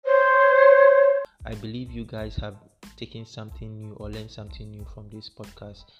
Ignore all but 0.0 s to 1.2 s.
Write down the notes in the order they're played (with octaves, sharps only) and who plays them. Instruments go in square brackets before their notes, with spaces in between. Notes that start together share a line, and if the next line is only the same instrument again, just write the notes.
[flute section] C5 C#5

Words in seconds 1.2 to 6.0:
I believe you guys have taken something new or learned something new from this podcast.